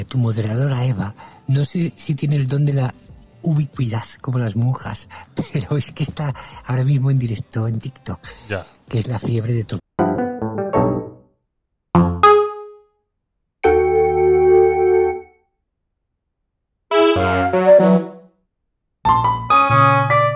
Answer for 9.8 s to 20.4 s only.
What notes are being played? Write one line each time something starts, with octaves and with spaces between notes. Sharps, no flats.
G2 F3 E4 F#5
B3
A2
G3
B1 G2 D#4 A4 C#5
F2
G#4
D#2 F#4 A4 G5 C#7
E4 G#4
F#2 F5
F#3
D5
E3 F#3
A#1 A#2 A5 C6
B5
C#4 G#5 D#6
A#2 C#3 C#4
D5 B6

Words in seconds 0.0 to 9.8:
tu moderadora Eva, no sé si tiene el don de la ubicuidad como las monjas, pero es que está ahora mismo en directo en TikTok, Ya. que es la fiebre de todo